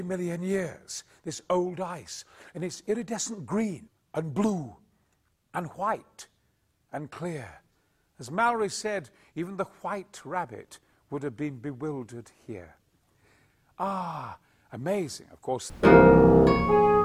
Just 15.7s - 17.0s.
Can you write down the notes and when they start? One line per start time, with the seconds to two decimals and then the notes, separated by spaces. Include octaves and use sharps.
15.83 C2 G#2 E3 F3 A#3
16.47 C#5
16.69 G#4